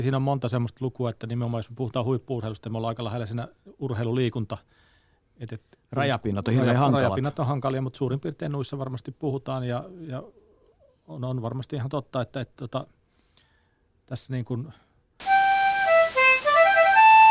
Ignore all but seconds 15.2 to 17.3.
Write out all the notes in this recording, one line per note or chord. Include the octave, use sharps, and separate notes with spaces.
G5
E5
C5
D5
E5
G5
E5
G5
A5